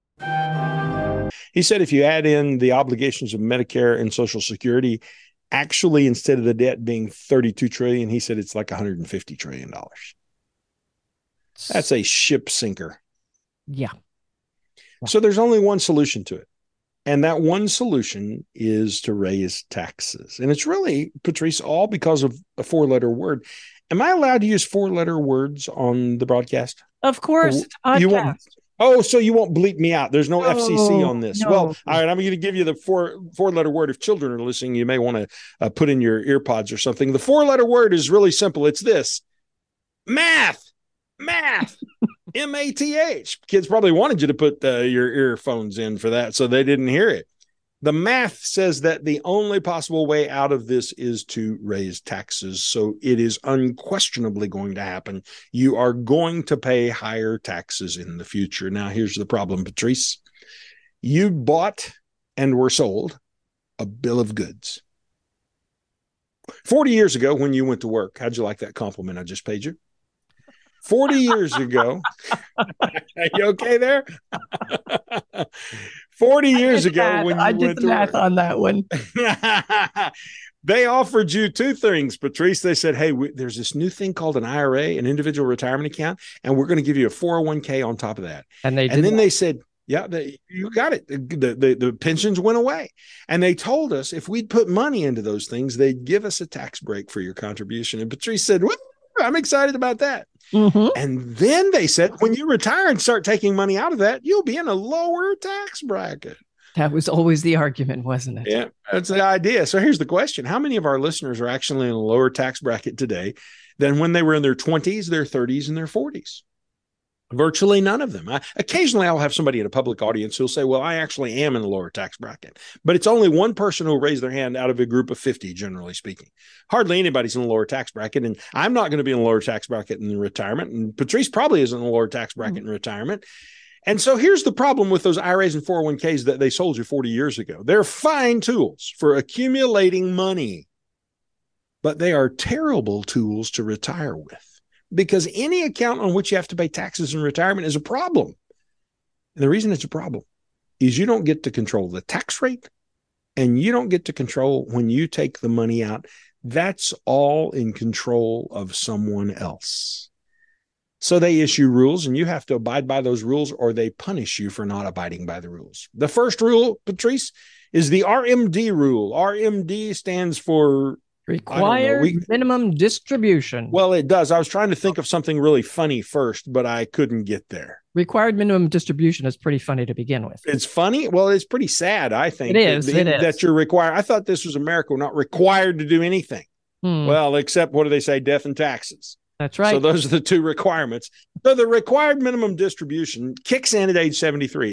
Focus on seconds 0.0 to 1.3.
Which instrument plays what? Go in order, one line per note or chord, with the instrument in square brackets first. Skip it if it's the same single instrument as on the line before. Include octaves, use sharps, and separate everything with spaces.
[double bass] D#3 E3 [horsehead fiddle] G5
[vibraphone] C4 E5 G#5 [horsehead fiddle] G4
[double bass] G1 G#2 [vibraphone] D#4 C5 D#5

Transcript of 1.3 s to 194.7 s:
He said if you add in the obligations of Medicare and Social Security, actually instead of the debt being 32 trillion, he said it's like 150 trillion dollars. That's a ship sinker. Yeah. So there's only one solution to it. And that one solution is to raise taxes. And it's really, Patrice, all because of a four letter word. Am I allowed to use four letter words on the broadcast? Of course. You won't, oh, so you won't bleep me out. There's no, no FCC on this. No. Well, all right. I'm going to give you the four four letter word. If children are listening, you may want to uh, put in your earpods or something. The four letter word is really simple. It's this math, math. M A T H. Kids probably wanted you to put uh, your earphones in for that, so they didn't hear it. The math says that the only possible way out of this is to raise taxes. So it is unquestionably going to happen. You are going to pay higher taxes in the future. Now, here's the problem, Patrice. You bought and were sold a bill of goods. 40 years ago, when you went to work, how'd you like that compliment I just paid you? 40 years ago. Are you okay there? 40 years ago math. when you I did the math work, on that one. they offered you two things, Patrice. They said, "Hey, we, there's this new thing called an IRA, an individual retirement account, and we're going to give you a 401k on top of that." And they and then that. they said, "Yeah, they, you got it. The, the the pensions went away." And they told us if we'd put money into those things, they'd give us a tax break for your contribution. And Patrice said, "What?" I'm excited about that. Mm-hmm. And then they said, when you retire and start taking money out of that, you'll be in a lower tax bracket. That was always the argument, wasn't it? Yeah, that's the idea. So here's the question How many of our listeners are actually in a lower tax bracket today than when they were in their 20s, their 30s, and their 40s? Virtually none of them. I, occasionally, I'll have somebody in a public audience who'll say, Well, I actually am in the lower tax bracket. But it's only one person who'll raise their hand out of a group of 50, generally speaking. Hardly anybody's in the lower tax bracket. And I'm not going to be in the lower tax bracket in retirement. And Patrice probably isn't in the lower tax bracket mm-hmm. in retirement. And so here's the problem with those IRAs and 401ks that they sold you 40 years ago. They're fine tools for accumulating money, but they are terrible tools to retire with because any account on which you have to pay taxes in retirement is a problem. And the reason it's a problem is you don't get to control the tax rate and you don't get to control when you take the money out. That's all in control of someone else. So they issue rules and you have to abide by those rules or they punish you for not abiding by the rules. The first rule, Patrice, is the RMD rule. RMD stands for Required we, minimum distribution. Well, it does. I was trying to think of something really funny first, but I couldn't get there. Required minimum distribution is pretty funny to begin with. It's funny. Well, it's pretty sad, I think. It is. That, it is. that you're required. I thought this was America, we're not required to do anything. Hmm. Well, except what do they say? Death and taxes. That's right. So those are the two requirements. So the required minimum distribution kicks in at age 73.